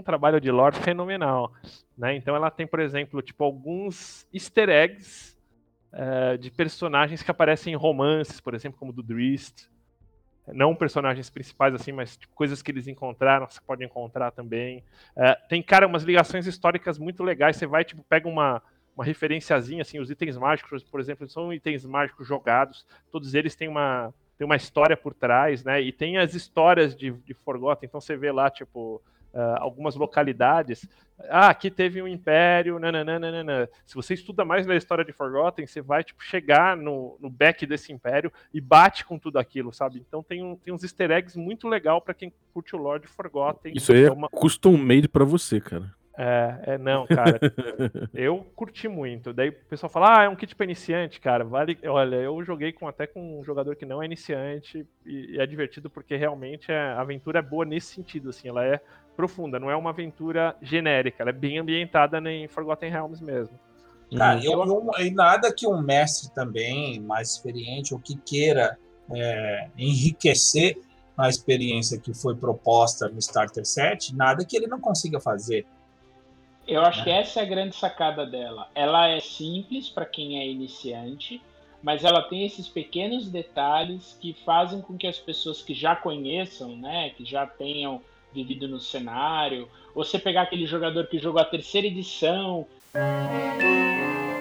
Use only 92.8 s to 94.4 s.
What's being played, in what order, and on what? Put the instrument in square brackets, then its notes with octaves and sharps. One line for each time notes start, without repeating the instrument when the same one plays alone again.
[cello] C#3 [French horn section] C#4 [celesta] D5
[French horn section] A#3 [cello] C#4
[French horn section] F#3 [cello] C4 F#4 [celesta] A6 E7
[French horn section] E2 C#3 [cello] D4 C5